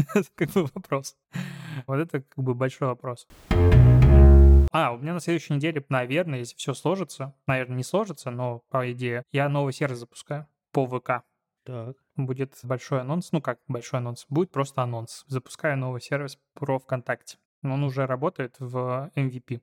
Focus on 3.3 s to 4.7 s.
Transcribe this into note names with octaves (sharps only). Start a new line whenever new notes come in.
F2
B1 B2
C#2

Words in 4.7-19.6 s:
А, у меня на следующей неделе, наверное, если все сложится, наверное, не сложится, но по идее, я новый сервис запускаю по ВК. Так. Будет большой анонс, ну как большой анонс, будет просто анонс. Запускаю новый сервис про ВКонтакте он уже работает в MVP.